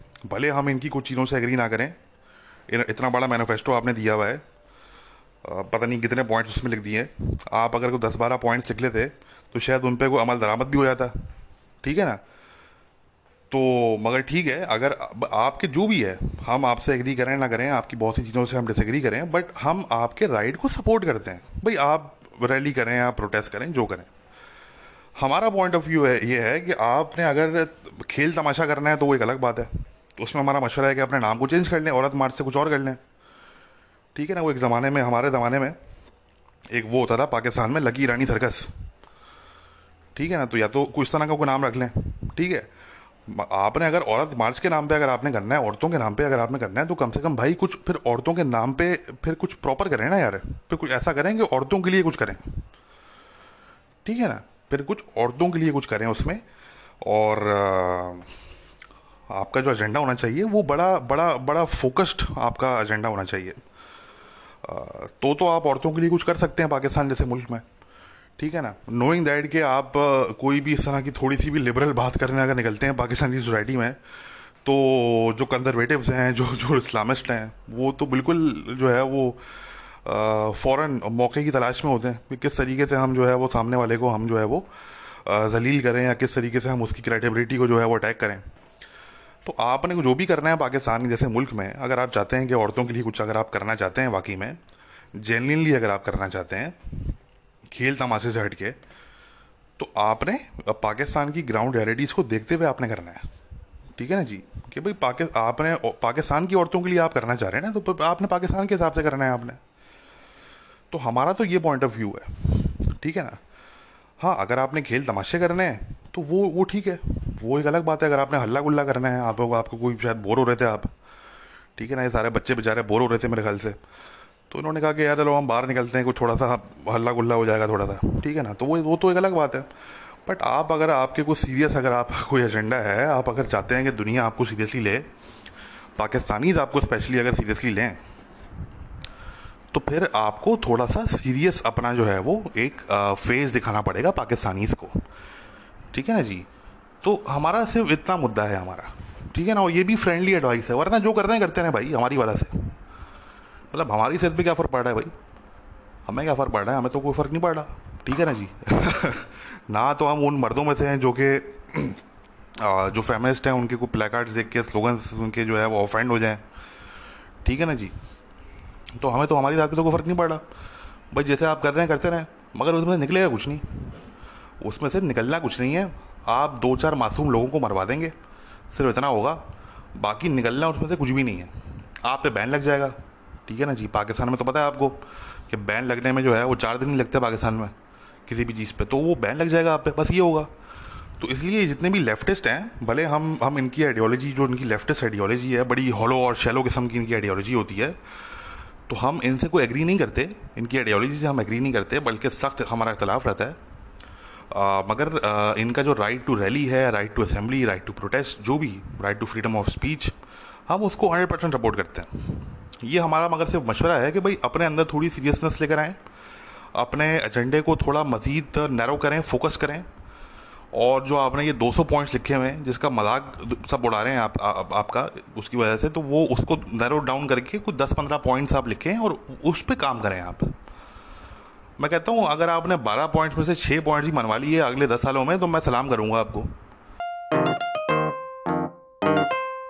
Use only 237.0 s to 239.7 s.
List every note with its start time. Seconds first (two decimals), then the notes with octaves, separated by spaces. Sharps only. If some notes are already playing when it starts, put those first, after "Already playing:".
Already playing: F5
237.32 F2 C3 D#3 D#5
237.46 F5
237.61 F5
237.75 D#5
237.89 D#2 D#3 C5
238.46 F2 D#3
239.02 G2 D#3 D#5
239.17 F5
239.31 C5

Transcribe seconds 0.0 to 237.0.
भले हम इनकी कुछ चीज़ों से एग्री ना करें। इतना बड़ा मैनिफेस्टो आपने दिया हुआ है। पता नहीं कितने पॉइंट्स उसमें लिख दिए आप अगर कोई दस बारह पॉइंट्स लिख लेते तो शायद उन पर कोई अमल दरामद भी हो जाता। ठीक है ना? तो मगर ठीक है, अगर आपके जो भी है, हम आपसे एग्री करें ना करें, आपकी बहुत सी चीज़ों से हम डिसएग्री करें बट हम आपके राइट को सपोर्ट करते हैं। भाई आप रैली करें, आप प्रोटेस्ट करें, जो करें। हमारा पॉइंट ऑफ़ व्यू है, ये है कि आपने अगर खेल तमाशा करना है तो वो एक अलग बात है। तो उसमें हमारा मशवरा है कि अपने नाम को चेंज कर लें, औरत मार्च से कुछ और कर लें। ठीक है ना, वो एक ज़माने में, हमारे ज़माने में एक वो होता था, पाकिस्तान में लकी रानी सर्कस ठीक है ना तो या तो कुछ तरह का कोई नाम रख लें। ठीक है आपने अगर औरत मार्च के नाम पे अगर आपने करना है, औरतों के नाम पे अगर आपने करना है तो कम से कम भाई कुछ, फिर औरतों के नाम पे फिर कुछ प्रॉपर करें ना यार। फिर कुछ ऐसा करें कि औरतों के लिए कुछ करें। ठीक है ना? फिर कुछ औरतों के लिए कुछ करें उसमें। और आपका जो एजेंडा होना चाहिए, वो बड़ा बड़ा बड़ा फोकस्ड आपका एजेंडा होना चाहिए। तो तो आप औरतों के लिए कुछ कर सकते हैं पाकिस्तान जैसे मुल्क में। ठीक है ना? नोइंग दैट कि आप कोई भी इस तरह की थोड़ी सी भी लिबरल बात करने अगर निकलते हैं पाकिस्तान की सोसाइटी में तो जो कंजर्वेटिव्स हैं, जो जो इस्लामिस्ट हैं, वो तो बिल्कुल जो है वो फ़ौर मौके की तलाश में होते हैं कि किस तरीके से हम जो है वो सामने वाले को हम जो है वो जलील करें या किस तरीके से हम उसकी क्रेडिबिलिटी को जो है वो अटैक करें। तो आपने जो भी करना है पाकिस्तान जैसे मुल्क में, अगर आप चाहते हैं कि औरतों के लिए कुछ अगर आप करना चाहते हैं वाकई में जेनविनली अगर आप करना चाहते हैं खेल तमाशे से हटके तो आपने पाकिस्तान की ग्राउंड रियलिटीज़ को देखते हुए आपने करना है। ठीक है ना जी? कि भाई पाकि, आपने पाकिस्तान की औरतों के लिए आप करना चाह रहे हैं ना तो आपने पाकिस्तान के हिसाब से करना है आपने। तो हमारा तो ये पॉइंट ऑफ़ व्यू है। ठीक है ना? हाँ अगर आपने खेल तमाशे करने हैं तो वो वो ठीक है। वो एक अलग बात है, अगर आपने हल्ला गुल्ला करना है, आप, आपको कोई शायद बोर हो रहे थे आप। ठीक है ना, ये सारे बच्चे बेचारे बोर हो रहे थे मेरे ख्याल से। तो उन्होंने कहा कि, यार, चलो, हम बाहर निकलते हैं, कुछ थोड़ा सा हल्ला गुल्ला हो जाएगा थोड़ा सा। ठीक है ना? तो वो वो तो एक अलग बात है। बट आप अगर, आपके कोई सीरियस अगर आप, कोई एजेंडा है, आप अगर चाहते हैं कि दुनिया आपको सीरियसली ले, पाकिस्तानीज आपको स्पेशली अगर सीरियसली लें तो फिर आपको थोड़ा सा सीरियस अपना जो है, वो एक फ़ेज़ दिखाना पड़ेगा पाकिस्तानीज को। ठीक है ना जी? तो हमारा सिर्फ़ इतना मुद्दा है हमारा। ठीक है ना? और ये भी फ्रेंडली एडवाइस है, वरना जो कर रहे हैं, करते हैं भाई, हमारी वाला से। मतलब हमारी सेहत पे क्या फ़र्क पड़ रहा है भाई? हमें क्या फ़र्क पड़ रहा है? हमें तो कोई फ़र्क नहीं पड़ रहा। ठीक है ना जी? ना तो हम उन मर्दों में से हैं जो कि जो फेमिनिस्ट हैं, उनके कोई प्लेकार्ड्स देख के स्लोगन्स उनके जो है वो ऑफेंड हो जाएँ। ठीक है ना जी? तो हमें तो हमारी बात पे तो कोई फ़र्क नहीं पड़ रहा। भाई जैसे आप कर रहे हैं, करते रहें, मगर उसमें से निकलेगा कुछ नहीं। उसमें से निकलना कुछ नहीं है। आप दो चार मासूम लोगों को मरवा देंगे। सिर्फ़ इतना होगा, बाकी निकलना उसमें से कुछ भी नहीं है। आप पे बैन लग जाएगा। ठीक है ना जी? पाकिस्तान में तो पता है आपको कि बैन लगने में जो है वो चार दिन ही लगते हैं पाकिस्तान में किसी भी चीज़ पे। तो वो बैन लग जाएगा आप पे बस ये होगा। तो इसलिए जितने भी लेफ्टिस्ट हैं भले हम हम इनकी आइडियोलॉजी जो इनकी लेफ्टिस्ट आइडियोलॉजी है बड़ी हॉलो और शैलो किस्म की इनकी आइडियोलॉजी होती है तो हम इनसे कोई एग्री नहीं करते। इनकी आइडियोलॉजी से हम एग्री नहीं करते बल्कि सख्त हमारा इख्तलाफ रहता है। आ, मगर आ, इनका जो राइट टू रैली है right to assembly right to protest जो भी right to freedom of speech हम उसको हंड्रेड परसेंट सपोर्ट करते हैं। ये हमारा मगर सिर्फ़ मशवरा है कि भाई अपने अंदर थोड़ी सीरियसनेस लेकर आएँ अपने एजेंडे को थोड़ा मज़ीद नैरो करें फोकस करें। और जो आपने ये 200 पॉइंट्स लिखे हुए हैं जिसका मज़ाक सब उड़ा रहे हैं आप, आ, आपका उसकी वजह से तो वो उसको नैरो डाउन करके कुछ 10-15 पॉइंट्स आप लिखें और उस पर काम करें आप। मैं कहता हूँ अगर आपने 12 पॉइंट्स में से 6 पॉइंट्स ही मनवा लिए अगले 10 सालों में तो मैं सलाम करूँगा आपको।